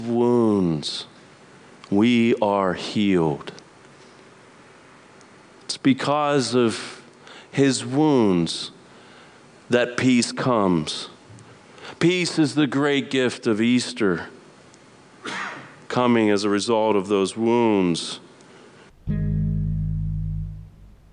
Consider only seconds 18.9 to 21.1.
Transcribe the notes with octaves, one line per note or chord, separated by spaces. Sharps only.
G1 D#3 G#3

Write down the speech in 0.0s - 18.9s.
wounds we are healed. It's because of His wounds that peace comes. Peace is the great gift of Easter, coming as a result of those wounds.